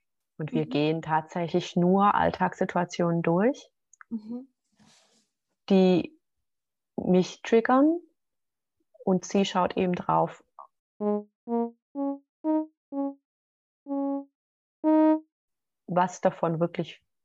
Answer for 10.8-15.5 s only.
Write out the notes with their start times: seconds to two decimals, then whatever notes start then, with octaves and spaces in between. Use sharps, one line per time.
11.01 G#3
11.48 A#3
11.96 C#4
12.44 D#4
12.92 C#4
13.88 C#4
14.84 D#4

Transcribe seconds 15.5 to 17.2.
was davon wirklich